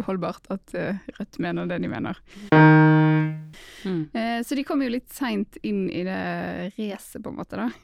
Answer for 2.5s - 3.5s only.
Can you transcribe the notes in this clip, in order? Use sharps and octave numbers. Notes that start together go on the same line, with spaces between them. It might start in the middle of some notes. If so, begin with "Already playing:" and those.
D#3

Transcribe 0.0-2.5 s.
uholdbart at Rødt mener det de mener.